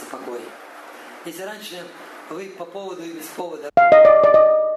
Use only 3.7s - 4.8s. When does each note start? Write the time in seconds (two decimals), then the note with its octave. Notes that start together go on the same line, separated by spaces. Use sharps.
3.77 F5
3.92 D#5
4.05 D5
4.24 D5
4.34 D#5